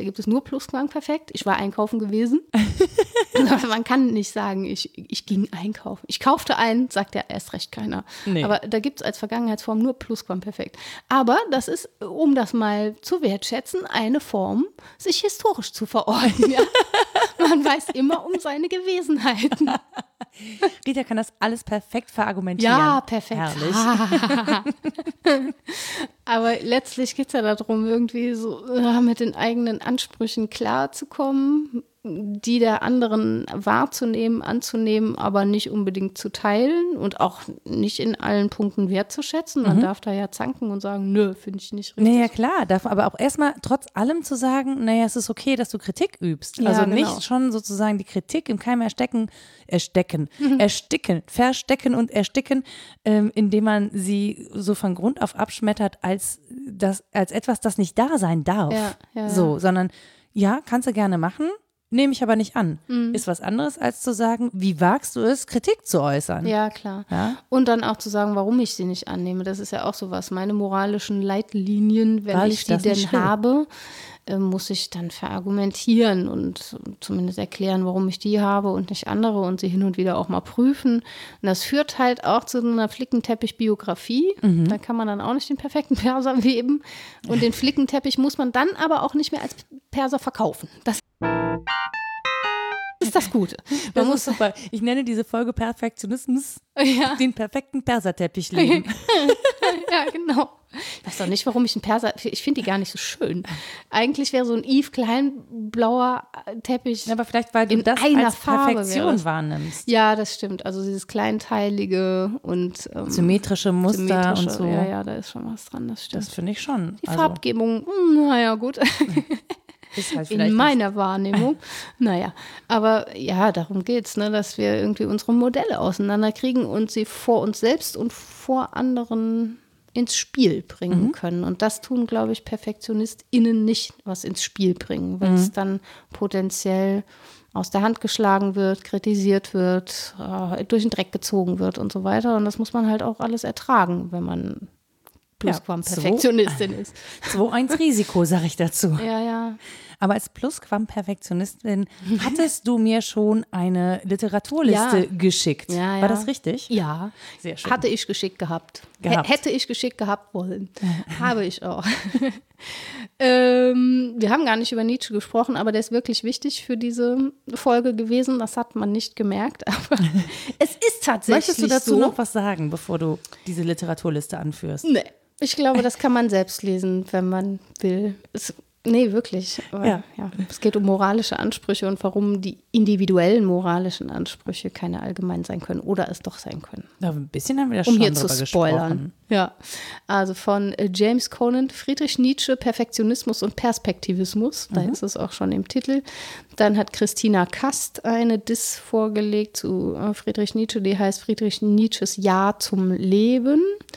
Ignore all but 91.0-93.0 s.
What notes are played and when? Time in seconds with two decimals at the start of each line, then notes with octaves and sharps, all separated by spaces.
91.21 A#1 E3 E4 A#4 A5
91.67 G5 A#5 C6 D6 F6 F#6
91.94 A5
92.25 C5 C6 D#6 E6 A#6 B6
92.43 G#4 A#5 D#6 F#6
92.72 G5